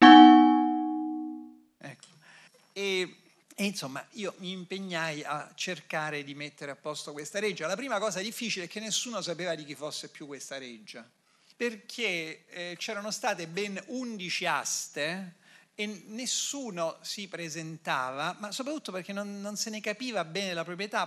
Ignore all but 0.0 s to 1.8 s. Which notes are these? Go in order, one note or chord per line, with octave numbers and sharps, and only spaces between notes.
B3 D#4 F#5 G#5 C#6 G7